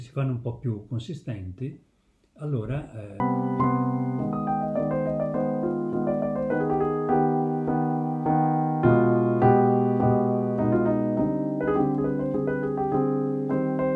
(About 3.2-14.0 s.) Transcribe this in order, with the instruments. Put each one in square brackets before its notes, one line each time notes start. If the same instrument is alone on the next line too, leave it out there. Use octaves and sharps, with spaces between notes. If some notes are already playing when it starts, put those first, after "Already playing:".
Already playing: [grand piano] C3 G3 B3 B5
C3 G3 B3 C6
D#3 G#3 B3
D#6
G5
D#5
D#3 G#3 B3 D5
C5
D#5
D5
D#3 G#3 B3 C5
F4
D#3 G#3 B3 F4
D5
D5
C5
D#3 B3 B4
G#4
G4
G#4
D#3 B3 G4
D#3 B3
D#3 B3
B2 G#3 B3 F4
B2 G#3 B3 G4
B2 G#3 B3 G4
B2 G#3 B3 D#4
F4
D#4
D3 G3 C4 D#4
B4
G#4
D3 G3 C4 G4
G#4
B4
C5
D3 G3 C4 G#4
B4
G#4
G4
D3 G3 C4 G#4
D#3 G3 C4 C5
C5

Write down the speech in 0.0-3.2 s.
si fanno un po' più consistenti, allora